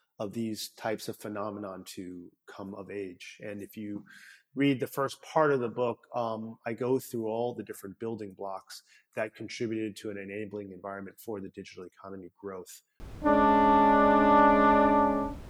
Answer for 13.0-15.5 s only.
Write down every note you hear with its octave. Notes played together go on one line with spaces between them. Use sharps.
G#3 C#4 D4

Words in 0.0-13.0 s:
of these types of phenomenon to come of age. And if you read the first part of the book, um, I go through all the different building blocks that contributed to an enabling environment for the digital economy growth